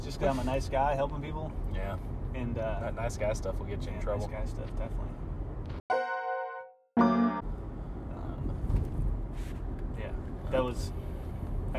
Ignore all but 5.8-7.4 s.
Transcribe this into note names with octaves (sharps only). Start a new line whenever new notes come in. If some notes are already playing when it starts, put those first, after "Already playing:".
A#4 C5 F#5
D2 F#3 A#3 D6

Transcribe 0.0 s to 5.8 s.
just because I'm a nice guy helping people. Yeah. And uh, That nice guy stuff will get you in yeah, trouble. nice guy stuff, definitely.